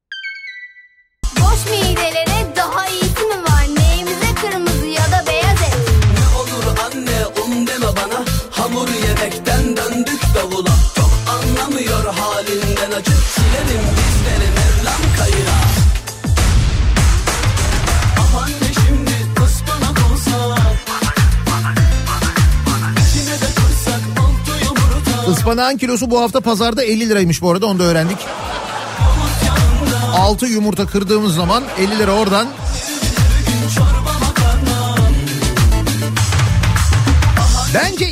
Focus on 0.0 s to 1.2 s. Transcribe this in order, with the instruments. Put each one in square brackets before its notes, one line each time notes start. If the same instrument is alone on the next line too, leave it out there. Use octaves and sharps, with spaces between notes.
[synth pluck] G6
C#7
C#7
B6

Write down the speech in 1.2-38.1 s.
Boş midelere daha iyisi mi var? Neyimize kırmızı ya da beyaz et? Ne olur anne un deme bana Hamur yemekten döndük davula Çok anlamıyor halinden acı Silerim Ispanağın kilosu bu hafta pazarda 50 liraymış bu arada onu da öğrendik. 6 yumurta kırdığımız zaman 50 lira oradan. Bence